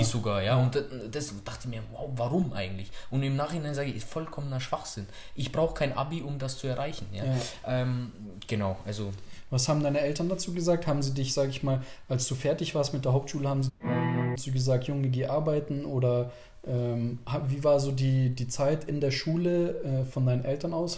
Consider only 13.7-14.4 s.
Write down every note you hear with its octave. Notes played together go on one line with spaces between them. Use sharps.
B2 E3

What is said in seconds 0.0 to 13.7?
sogar. ja. Und das dachte ich mir, wow, warum eigentlich? Und im Nachhinein sage ich, ist vollkommener Schwachsinn. Ich brauche kein Abi, um das zu erreichen, ja. ja. Ähm, genau, also was haben deine Eltern dazu gesagt? Haben sie dich, sag ich mal, als du fertig warst mit der Hauptschule, haben sie